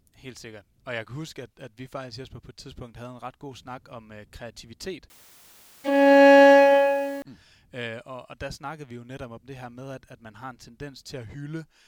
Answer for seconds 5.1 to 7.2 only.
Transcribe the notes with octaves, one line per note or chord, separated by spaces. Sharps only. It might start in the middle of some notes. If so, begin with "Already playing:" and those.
C#4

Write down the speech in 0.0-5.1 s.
Helt sikkert. Og jeg kan huske, at, at vi faktisk Jesper, på et tidspunkt havde en ret god snak om øh, kreativitet.